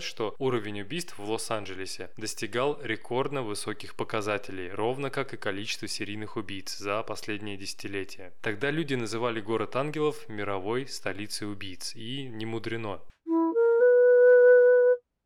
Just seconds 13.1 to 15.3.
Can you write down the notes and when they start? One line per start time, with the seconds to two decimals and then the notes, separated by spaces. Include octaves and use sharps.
13.27 E4
13.53 A#4
13.80 B4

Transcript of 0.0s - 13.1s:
что уровень убийств в Лос-Анджелесе достигал рекордно высоких показателей, ровно как и количество серийных убийц за последние десятилетия. Тогда люди называли город ангелов мировой столицей убийц, и не мудрено.